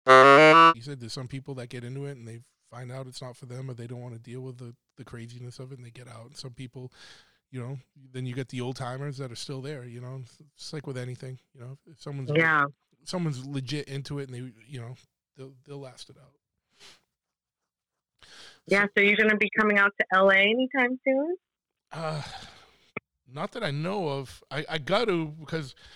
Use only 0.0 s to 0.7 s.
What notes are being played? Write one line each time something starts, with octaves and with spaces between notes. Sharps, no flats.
C3
C#3
D#3
E3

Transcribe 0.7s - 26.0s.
You said there's some people that get into it and they find out it's not for them or they don't want to deal with the the craziness of it and they get out. And some people. You know, then you get the old timers that are still there. You know, it's like with anything. You know, if someone's yeah, someone's legit into it and they you know they'll they'll last it out yeah. So you're going to be coming out to LA anytime soon? uh not that i know of i i got to because